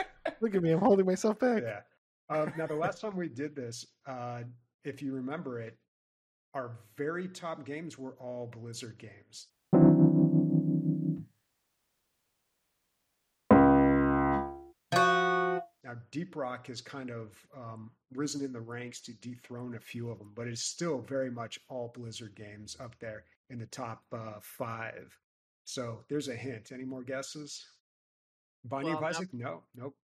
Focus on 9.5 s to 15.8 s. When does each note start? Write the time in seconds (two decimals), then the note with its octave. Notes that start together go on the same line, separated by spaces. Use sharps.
9.73 D#3 E3 F#3 C4 D4 E4
13.51 C#2
14.92 F3 F#4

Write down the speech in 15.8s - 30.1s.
Now, Deep Rock has kind of um, risen in the ranks to dethrone a few of them, but it's still very much all Blizzard games up there in the top uh, five. So there's a hint. Any more guesses? Binding Well, of Isaac? No, nope.